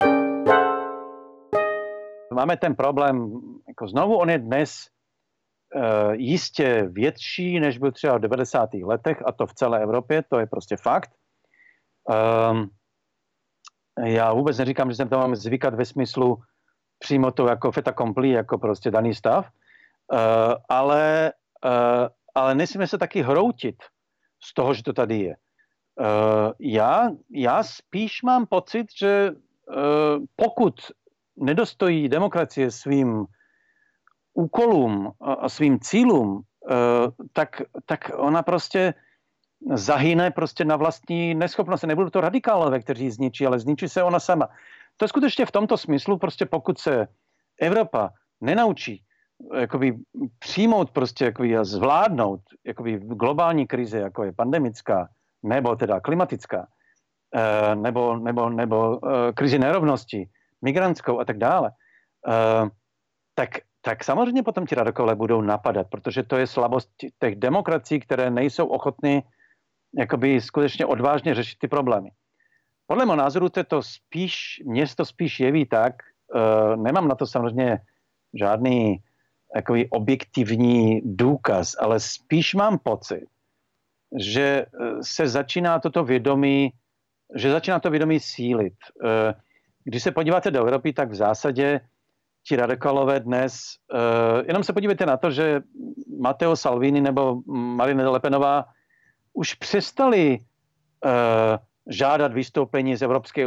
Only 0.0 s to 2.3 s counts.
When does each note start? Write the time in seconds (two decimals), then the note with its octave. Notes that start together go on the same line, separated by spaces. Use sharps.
0.01 C#4 G#4 A#4 D5 G5
0.46 G#4 A4 C5 E5 F#5
1.53 G#4 D#5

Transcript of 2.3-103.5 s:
máme ten problém, jako znovu on je dnes e, jistě větší, než byl třeba v 90. letech, a to v celé Evropě, to je prostě fakt. Já vůbec neříkám, že jsem to mám zvykat ve smyslu přímo to jako feta kompli, jako prostě daný stav, ale, ale nesmíme se taky hroutit z toho, že to tady je. Uh, já, já spíš mám pocit, že uh, pokud nedostojí demokracie svým úkolům a svým cílům, uh, tak, tak ona prostě zahyne prostě na vlastní neschopnost. Nebudou to radikálové, kteří zničí, ale zničí se ona sama. To je skutečně v tomto smyslu, prostě pokud se Evropa nenaučí jakoby přijmout prostě jakoby a zvládnout jakoby globální krize, jako je pandemická, nebo teda klimatická, eh, nebo, nebo, nebo eh, krizi nerovnosti, migrantskou a tak dále, eh, tak, tak samozřejmě potom ti radikálové budou napadat, protože to je slabost těch demokracií, které nejsou ochotny jakoby skutečně odvážně řešit ty problémy. Podle mého názoru to, to spíš, město spíš jeví tak, nemám na to samozřejmě žádný jakoby objektivní důkaz, ale spíš mám pocit, že eh, se začíná toto vědomí, že začíná to vědomí sílit. Uh, když se podíváte do Evropy, tak v zásadě ti radikálové dnes, uh, jenom se podívejte na to, že Matteo Salvini nebo Marine Le Penová už přestali žádat vystoupení z Evropské